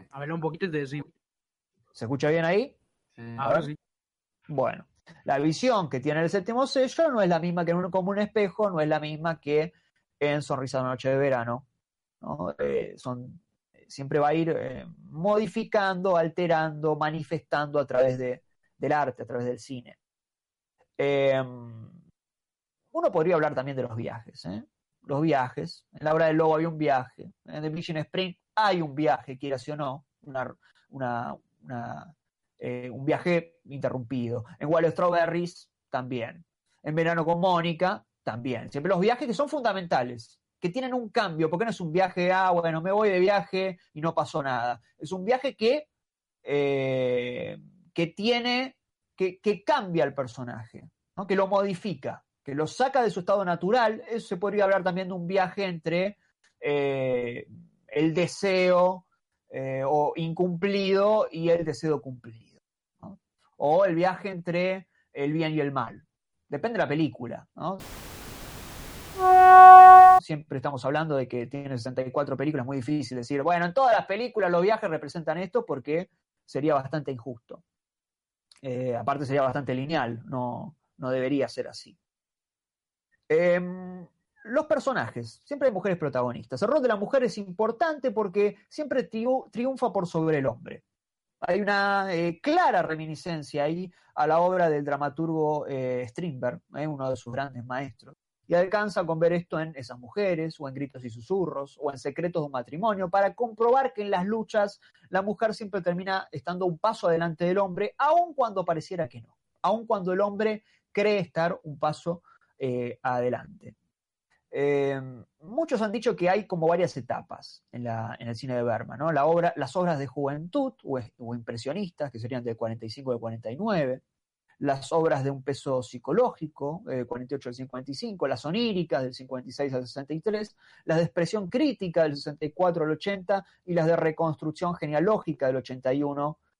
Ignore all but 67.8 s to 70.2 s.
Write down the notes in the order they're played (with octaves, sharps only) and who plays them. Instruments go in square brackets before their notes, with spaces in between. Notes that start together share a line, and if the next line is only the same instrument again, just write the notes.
[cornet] F#4